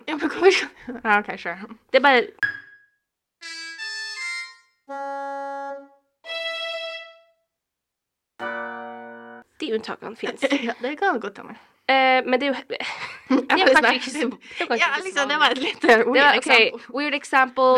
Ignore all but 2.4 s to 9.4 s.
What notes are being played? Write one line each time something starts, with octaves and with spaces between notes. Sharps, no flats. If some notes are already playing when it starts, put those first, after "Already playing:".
G#6
E4
G#4 A5
A#4 C6
C#4
E5
A#2 F#5 B5 D6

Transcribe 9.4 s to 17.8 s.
de unntakene fins. Ja, det kan godt hende. Eh, men det er jo Det er kanskje ikke så det Ja, liksom, det var et litt Det weird var, ok, example. Weird example.